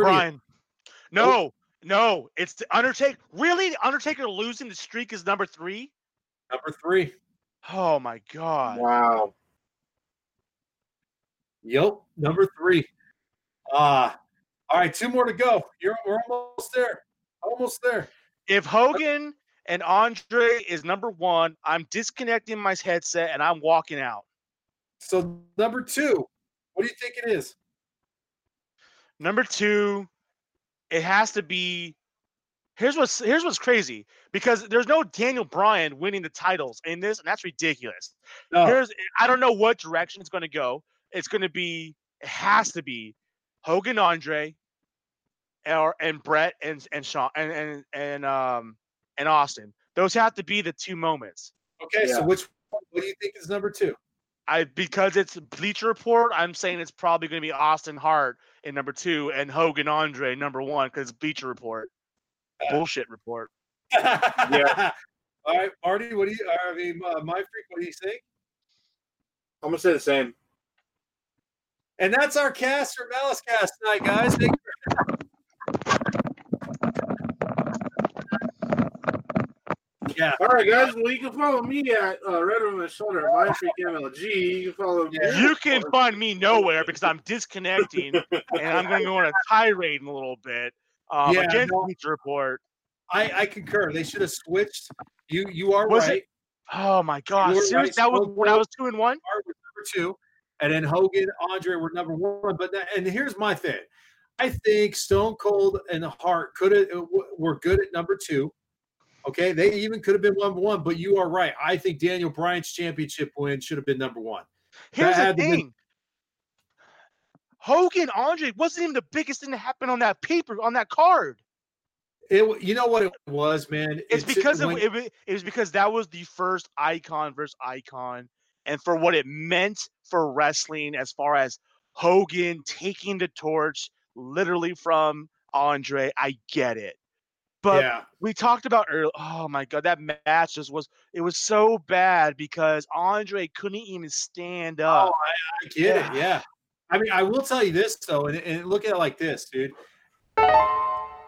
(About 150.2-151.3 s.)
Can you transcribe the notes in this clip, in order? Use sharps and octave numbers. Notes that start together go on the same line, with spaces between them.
A4
F#5
D#5
A5
C6